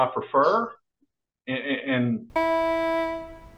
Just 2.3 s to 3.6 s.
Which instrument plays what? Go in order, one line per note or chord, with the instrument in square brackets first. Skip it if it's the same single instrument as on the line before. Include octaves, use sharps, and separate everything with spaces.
[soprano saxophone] E4